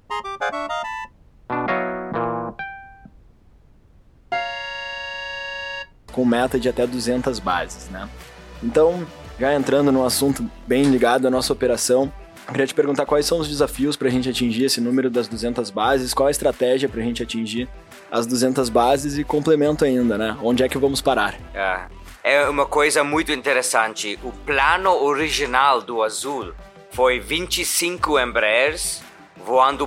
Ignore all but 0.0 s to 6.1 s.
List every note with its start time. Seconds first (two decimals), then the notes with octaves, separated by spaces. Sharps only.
0.10 G#4 A#5 C6
0.24 G4 D6
0.41 G#4 C5 D5 F5 F#5 G#5
0.52 D4 E5 C#6
0.69 D#5 F5 A#5
0.84 A5 B5
1.50 B2 D4
1.68 F#3 B3 E4 C#5 D#5 F5
2.14 A#2 E3
2.59 G5
4.32 C#5 F5 A#5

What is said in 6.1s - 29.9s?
com meta de até 200 bases. Né? Então, já entrando num assunto bem ligado à nossa operação, queria te perguntar quais são os desafios para a gente atingir esse número das 200 bases, qual a estratégia para a gente atingir as 200 bases e complemento ainda, né? Onde é que vamos parar? É. É uma coisa muito interessante. O plano original do Azul foi 25 Embraers voando